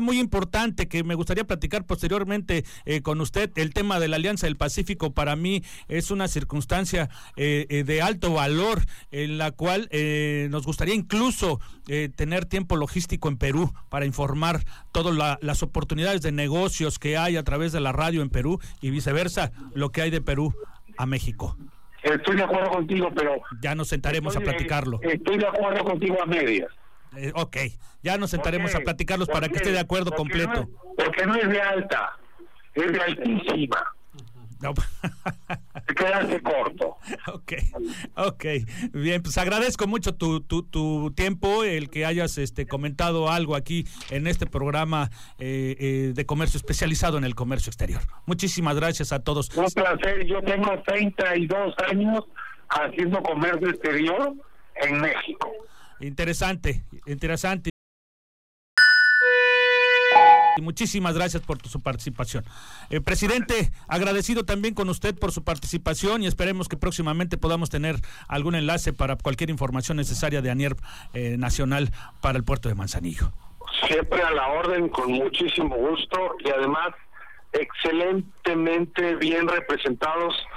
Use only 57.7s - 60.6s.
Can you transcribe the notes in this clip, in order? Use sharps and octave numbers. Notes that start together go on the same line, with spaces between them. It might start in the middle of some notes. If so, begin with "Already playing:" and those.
F#6 A6
B4
F#5 G#5